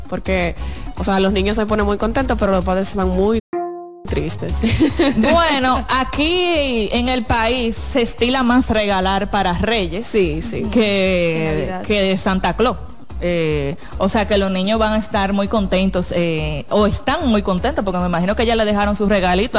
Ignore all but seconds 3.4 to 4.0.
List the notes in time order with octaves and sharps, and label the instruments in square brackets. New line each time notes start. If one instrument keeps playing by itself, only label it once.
[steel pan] F4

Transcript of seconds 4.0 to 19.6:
tristes. Bueno, aquí en el país se estila más regalar para Reyes sí, sí. que, que de Santa Claus. Eh, o sea que los niños van a estar muy contentos eh, o están muy contentos porque me imagino que ya le dejaron sus regalitos